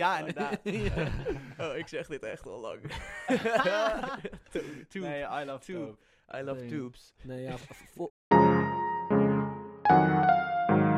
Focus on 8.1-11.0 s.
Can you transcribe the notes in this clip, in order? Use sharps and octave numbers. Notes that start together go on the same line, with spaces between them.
F#2 C#3 F3 G#3 A#5
F2 C#3 G#3
G#5
F2 D#3 F#3 F#5
F#5
F5
G#2 D#3 F#3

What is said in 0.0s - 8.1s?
ja, inderdaad. Oh, ik zeg dit echt al lang. Toep. Nee, I love Toop. Toop. I love Nee. tubes. Nee, ja, vo-